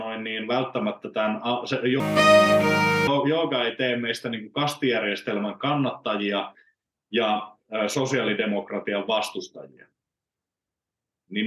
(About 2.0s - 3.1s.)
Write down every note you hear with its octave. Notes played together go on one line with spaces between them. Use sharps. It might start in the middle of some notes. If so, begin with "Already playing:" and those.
Already playing: G#2 D#3 F#3 D#4
D#5
A#4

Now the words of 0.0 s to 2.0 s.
noin niin välttämättä tämän, se,